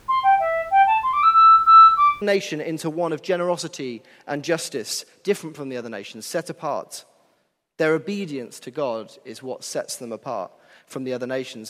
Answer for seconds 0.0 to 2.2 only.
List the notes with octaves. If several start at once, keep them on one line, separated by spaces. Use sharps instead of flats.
C6
G5
E5
G5
A5
C6
D6
E6
E6
E6
D6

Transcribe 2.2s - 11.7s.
nation into one of generosity and justice, different from the other nations, set apart. Their obedience to God is what sets them apart from the other nations.